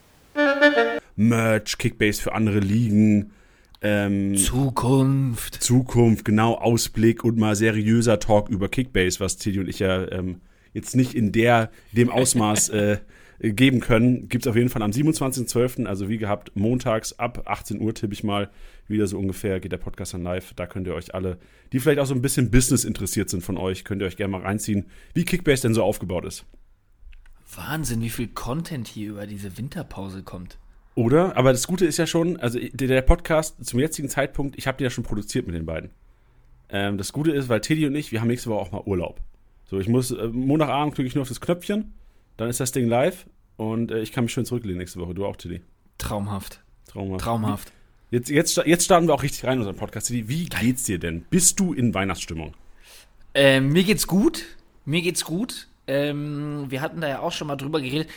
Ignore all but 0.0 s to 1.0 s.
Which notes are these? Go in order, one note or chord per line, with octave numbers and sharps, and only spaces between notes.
D4
C#4
D4
A#3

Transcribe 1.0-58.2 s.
Merch, Kickbase für andere Ligen. Ähm, Zukunft. Zukunft, genau, Ausblick und mal seriöser Talk über Kickbase, was Tilly und ich ja ähm, jetzt nicht in der, dem Ausmaß äh, geben können. Gibt es auf jeden Fall am 27.12., also wie gehabt, montags ab 18 Uhr tippe ich mal, wieder so ungefähr geht der Podcast dann live. Da könnt ihr euch alle, die vielleicht auch so ein bisschen Business interessiert sind von euch, könnt ihr euch gerne mal reinziehen, wie Kickbase denn so aufgebaut ist. Wahnsinn, wie viel Content hier über diese Winterpause kommt. Oder? Aber das Gute ist ja schon, also der Podcast zum jetzigen Zeitpunkt, ich habe den ja schon produziert mit den beiden. Ähm, das Gute ist, weil Teddy und ich, wir haben nächste Woche auch mal Urlaub. So, ich muss, äh, Montagabend klicke ich nur auf das Knöpfchen, dann ist das Ding live und äh, ich kann mich schön zurücklehnen nächste Woche. Du auch, Teddy. Traumhaft. Traumhaft. Traumhaft. Jetzt, jetzt, jetzt starten wir auch richtig rein in unseren Podcast. Wie geht's dir denn? Bist du in Weihnachtsstimmung? Ähm, mir geht's gut. Mir geht's gut. Ähm, wir hatten da ja auch schon mal drüber geredet.